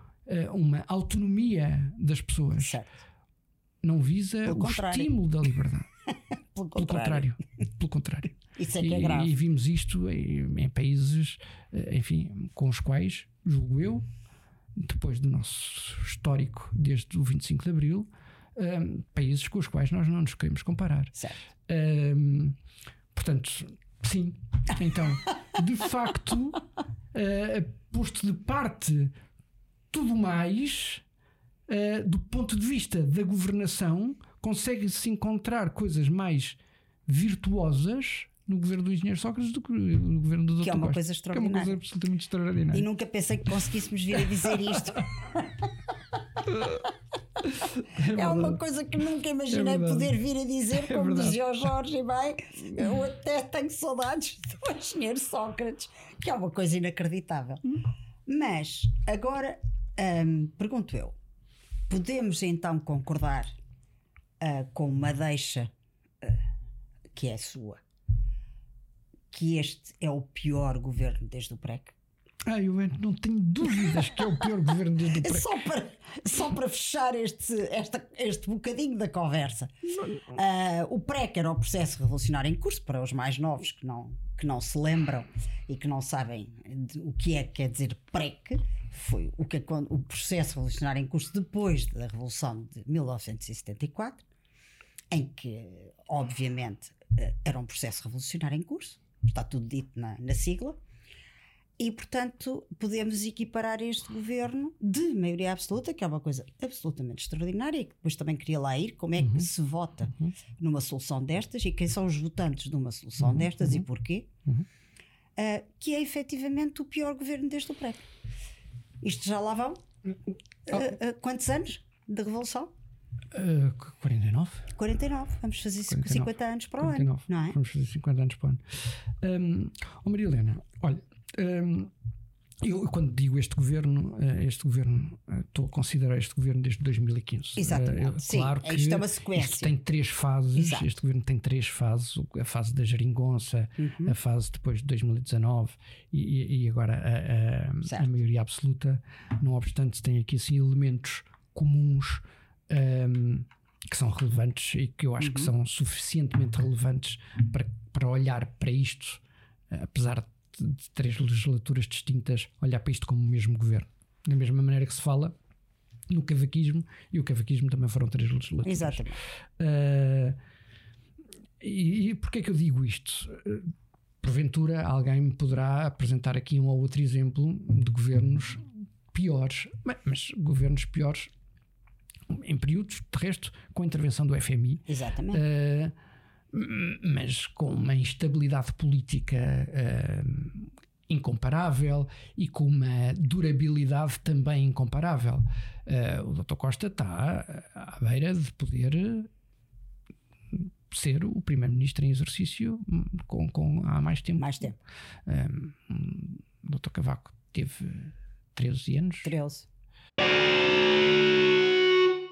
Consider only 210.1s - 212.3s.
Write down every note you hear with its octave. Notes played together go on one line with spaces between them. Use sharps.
F#4 D5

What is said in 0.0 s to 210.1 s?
uh, uma autonomia das pessoas. Certo. Não visa Pelo o contrário. estímulo da liberdade. Pelo contrário. Pelo contrário. Isso é que é grave. E, e vimos isto em, em, países, eh, enfim, com os quais, julgo eu, depois do nosso histórico desde o 25 de Abril, um, ehm, países com os quais nós não nos queremos comparar. Certo. Um, ehm, portanto, sim. Então, de facto, uh, posto de parte tudo mais, uh, do ponto de vista da governação, consegue-se encontrar coisas mais virtuosas no governo do engenheiro Sócrates do que no governo do Dr. Que é uma Costa, coisa extraordinária. Que é uma coisa absolutamente extraordinária. E nunca pensei que conseguíssemos vir a dizer isto. É, é, uma coisa que nunca imaginei é poder vir a dizer, é como dizia o Jorge, e bem, eu até tenho saudades do engenheiro Sócrates, que é uma coisa inacreditável. Mas agora hum, pergunto eu: podemos então concordar uh, com uma deixa uh, que é sua, que este é o pior governo desde o PREC? Ah, eu não tenho dúvidas que é o pior governo desde o PREC. Só para, só para fechar este, esta, este bocadinho da conversa. Uh, o PREC era o processo revolucionário em curso para os mais novos que não, que não se lembram e que não sabem o que é que quer dizer PREC, foi o, que, o processo revolucionário em curso depois da Revolução de 1974, em que, obviamente, eh, era um processo revolucionário em curso, está tudo dito na, na sigla, e, portanto, podemos equiparar este governo de maioria absoluta, que é uma coisa absolutamente extraordinária, e que depois também queria lá ir, como é que se vota numa solução destas e quem são os votantes de uma solução destas e porquê, ah, que é efetivamente o pior governo desde o PREC. Isto já lá vão? Ah, ah, quantos anos de revolução? Uh, 49? 49. Vamos fazer 49. 50 anos para o 49. ano, não é? Vamos fazer 50 anos para o ano. Um, oh Maria Helena, olha, um, eu quando digo este governo, eh, este governo, eh, estou a considerar este governo desde 2015. Exatamente. Eh, eu- Sim, claro que isto é uma sequência. Isto tem três fases. Exato. Este governo tem três fases: o- a fase da geringonça, Uhum. a fase depois de 2019 e, e- agora a, a- a maioria absoluta. Não obstante, tem aqui assim elementos comuns. Ehm, que são relevantes e que eu acho que Uhum. são suficientemente relevantes para, para olhar para isto, eh, apesar de, de três legislaturas distintas, olhar para isto como o mesmo governo. Da mesma maneira que se fala no cavaquismo, e o cavaquismo também foram três legislaturas. Exatamente. Eh, e, e porquê é que eu digo isto? Porventura alguém me poderá apresentar aqui um ou outro exemplo de governos piores, mas, mas governos piores em períodos, de resto, com a intervenção do FMI, Exatamente. m- mas com uma instabilidade política eh, incomparável e com uma durabilidade também incomparável. Eh, o Dr. Costa está à beira de poder ser o primeiro-ministro em exercício hum, com, com- há mais tempo. Mais tempo. O Dr. Cavaco teve 13 anos, 13.